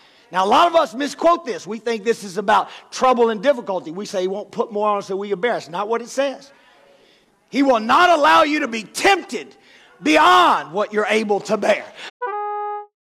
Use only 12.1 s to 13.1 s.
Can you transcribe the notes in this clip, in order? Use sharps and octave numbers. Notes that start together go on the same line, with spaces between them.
B4
G4
G#4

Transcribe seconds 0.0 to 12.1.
Now, a lot of us misquote this. We think this is about trouble and difficulty. We say he won't put more on us than we can bear. It's not what it says. He will not allow you to be tempted beyond what you're able to bear.